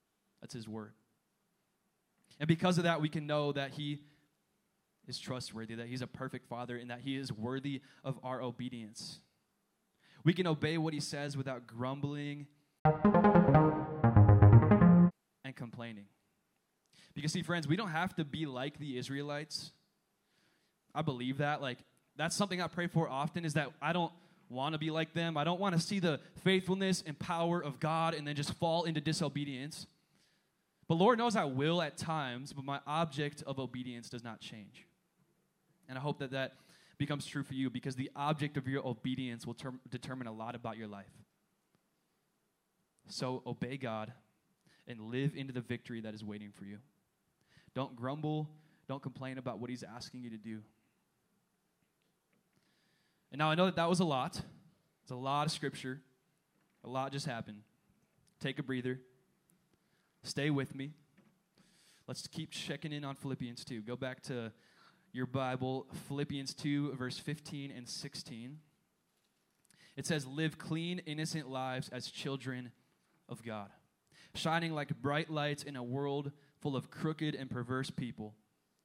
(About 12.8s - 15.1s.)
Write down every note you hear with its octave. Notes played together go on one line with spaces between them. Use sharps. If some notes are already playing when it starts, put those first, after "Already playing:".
D#3
G#3
F3
G#3
F3
C#3
D#3
A#2
G#2
G#2
G#2
A#2
D#3
G#3
F3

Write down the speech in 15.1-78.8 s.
and complaining. Because, see, friends, we don't have to be like the Israelites. I believe that. Like, that's something I pray for often is that I don't want to be like them. I don't want to see the faithfulness and power of God and then just fall into disobedience. But Lord knows I will at times, but my object of obedience does not change. And I hope that that becomes true for you because the object of your obedience will ter- determine a lot about your life. So obey God and live into the victory that is waiting for you. Don't grumble, don't complain about what He's asking you to do. And now I know that that was a lot. It's a lot of scripture. A lot just happened. Take a breather. Stay with me. Let's keep checking in on Philippians 2. Go back to your Bible, Philippians 2, verse 15 and 16. It says, Live clean, innocent lives as children of God, shining like bright lights in a world full of crooked and perverse people.